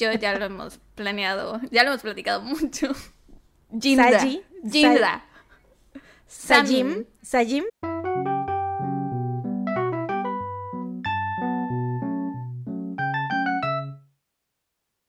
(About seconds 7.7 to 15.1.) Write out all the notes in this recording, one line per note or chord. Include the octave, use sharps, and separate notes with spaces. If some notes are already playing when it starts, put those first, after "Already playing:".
F#2 E4 E5
F#4 F#5
C#3 F#3 C#4
G4 G5
F#2 G4 G5
C#3 F#3 C#4
B2
G3 B3
E5
B2 F#4 F#5
E4 E5
G3 B3 G4 G5
B4 B5
G2
F#3 B3
G2 A5 A6
F#3 B3
B2
F#3 A3 C#4
B2
F#3 A3 C#4
C#3 G5 G6
A5 A6
F#3 A3 C#4 G5 G6
F#5 F#6
C#3 E5 E6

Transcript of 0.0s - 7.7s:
yo ya lo hemos planeado, ya lo hemos platicado mucho. Jinda. Jinda. Sajim. Sajim.